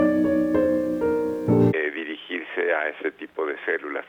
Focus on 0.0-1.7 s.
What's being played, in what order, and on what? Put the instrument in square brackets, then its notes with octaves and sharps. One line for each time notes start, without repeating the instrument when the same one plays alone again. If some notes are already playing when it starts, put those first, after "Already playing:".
Already playing: [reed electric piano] F#3 B3 D#4 [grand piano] C#5 D5
[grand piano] C#5
C5
A#4
[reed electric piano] A#2 F3 A#3 D4 G4 [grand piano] A4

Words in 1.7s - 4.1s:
dirigirse a ese tipo de células